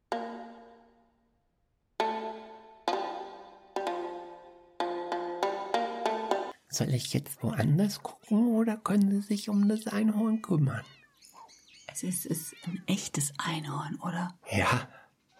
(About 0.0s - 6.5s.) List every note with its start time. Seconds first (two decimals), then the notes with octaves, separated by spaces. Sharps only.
0.12 A#3
2.00 A3
2.88 F3
2.93 G3
3.76 G3
3.87 F3
4.80 F3
5.12 F3
5.43 G3
5.74 A#3
6.06 A3
6.31 G3